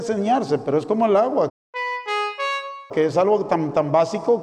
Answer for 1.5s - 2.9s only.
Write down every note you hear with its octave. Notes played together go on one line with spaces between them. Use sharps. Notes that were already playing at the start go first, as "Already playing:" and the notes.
B4
G#4
C#5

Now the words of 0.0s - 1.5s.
enseñarse, pero es como el agua,